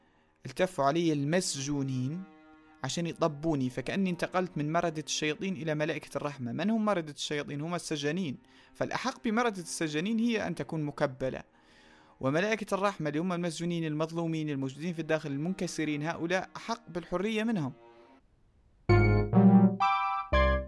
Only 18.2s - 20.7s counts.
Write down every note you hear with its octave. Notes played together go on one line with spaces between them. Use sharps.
G1 G#2 F4 C#7
A#2 F#3 G3
G5 B5 D6 E6
C2 D5 C6 G#6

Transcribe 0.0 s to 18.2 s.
التفوا علي المسجونين عشان يطبوني فكأني انتقلت من مردة الشياطين إلى ملائكة الرحمة. من هم مردة الشياطين؟ هم السجانين. فالأحق بمردة السجانين هي أن تكون مكبلة. وملائكة الرحمة اللي هم المسجونين المظلومين الموجودين في الداخل المنكسرين هؤلاء أحق بالحرية منهم.